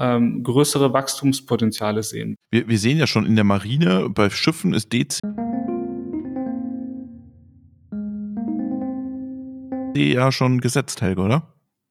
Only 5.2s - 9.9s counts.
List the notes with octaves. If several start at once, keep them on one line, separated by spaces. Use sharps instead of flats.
G#3
A#3
C4
F4
D#4
C4
C4
A#3
G#3
A#3
D#4
C4
C4
C4
C4